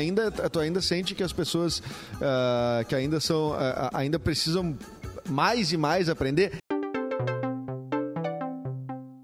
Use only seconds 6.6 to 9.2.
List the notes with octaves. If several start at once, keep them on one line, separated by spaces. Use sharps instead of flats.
D4 G4
G4
C4 A4 C5
A4 C5
B2
A4 C5
C4
C3
D4 A4 C5
E3
D5 F#5
C4
C3
C4